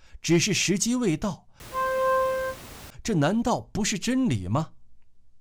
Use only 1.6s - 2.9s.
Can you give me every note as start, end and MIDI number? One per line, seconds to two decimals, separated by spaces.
1.74 2.49 72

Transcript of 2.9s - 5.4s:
这难道不是真理吗？